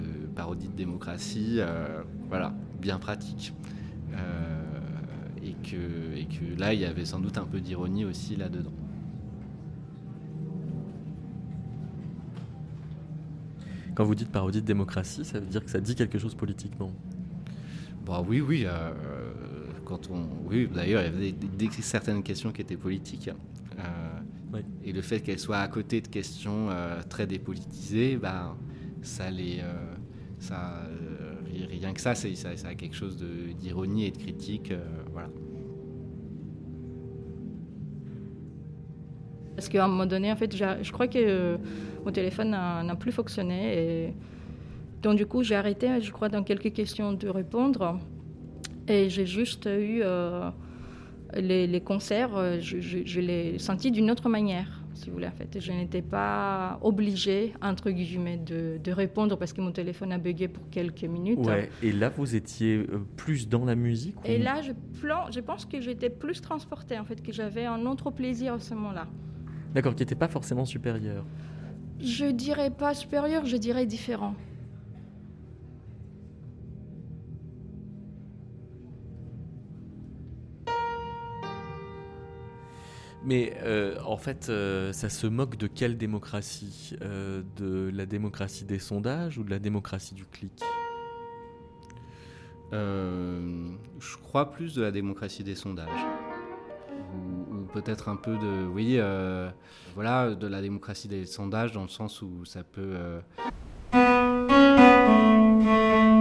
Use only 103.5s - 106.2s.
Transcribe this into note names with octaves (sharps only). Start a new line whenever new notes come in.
B3
C#4
B3
A3
A3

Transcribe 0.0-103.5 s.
parodie de démocratie, euh, voilà, bien pratique. Euh, et, que, et que là, il y avait sans doute un peu d'ironie aussi là-dedans. Quand vous dites parodie de démocratie, ça veut dire que ça dit quelque chose politiquement Bah oui, oui. Euh, quand on, oui, d'ailleurs, il y avait certaines questions qui étaient politiques. Euh, et le fait qu'elles soient à côté de questions euh, très dépolitisées, bah, ça les, ça, rien que ça, ça, ça, a quelque chose d'ironie et de critique, voilà. Parce qu'à un moment donné, en fait, je crois que euh, mon téléphone n'a plus fonctionné. Et donc, du coup, j'ai arrêté, je crois, dans quelques questions de répondre. Et j'ai juste eu euh, les, concerts, euh, je, je, l'ai senti d'une autre manière, si vous voulez, en fait. Je n'étais pas obligée, entre guillemets, de, de, répondre parce que mon téléphone a bugué pour quelques minutes. Ouais. Et là, vous étiez plus dans la musique Et là, je, plan, je pense que j'étais plus transportée, en fait, que j'avais un autre plaisir à ce moment-là. D'accord, qui n'était pas forcément supérieur. Je dirais pas supérieur, je dirais différent. Mais euh, en fait, euh, ça se moque de quelle démocratie? Euh, De la démocratie des sondages ou de la démocratie du clic? Je crois plus de la démocratie des sondages peut-être un peu de, oui, euh, voilà, de la démocratie des sondages dans le sens où ça peut, euh,